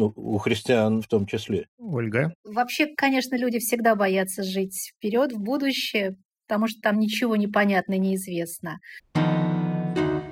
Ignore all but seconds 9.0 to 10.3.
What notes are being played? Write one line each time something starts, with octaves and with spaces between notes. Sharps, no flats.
D3 D#3 F3 B3 D#4
D2 D#4 F#4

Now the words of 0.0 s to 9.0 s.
ну, у христиан в том числе. Ольга? Вообще, конечно, люди всегда боятся жить вперед, в будущее, потому что там ничего не понятно, неизвестно.